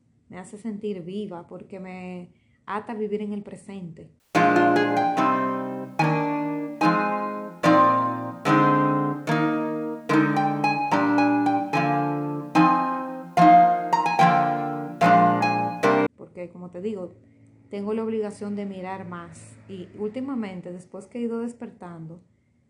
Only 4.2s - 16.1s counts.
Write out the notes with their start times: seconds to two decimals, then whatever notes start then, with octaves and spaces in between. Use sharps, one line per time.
4.35 A#2 F3 G#3 D4 F4
4.56 F4
4.76 G#4
4.97 G5
5.17 C3 G3 C4 D#4
5.99 D#3 A#3 D4 G#5
6.81 F3 G#3 C4 D#4 G#5
7.63 A#2 F3 C4 D#4 D5
8.45 D3 G#3 C4 D#4
9.27 D#3 A#3 D#4
10.09 D3 G#3 D#4 A#4
10.36 G5
10.64 G#5
10.91 A#2 G3 D4 A#5
11.18 G#5
11.46 G5
11.73 D3 F3 A#3 G#5
12.55 F3 C4 D#4 G#5
13.37 F3 A#3 D#4 F5
13.93 A#5
14.06 G#5
14.19 D3 F3 A#3 G5
15.01 A#2 F3 G#3 D4 F5
15.42 G#5
15.83 C3 G3 A#3 D4 A#4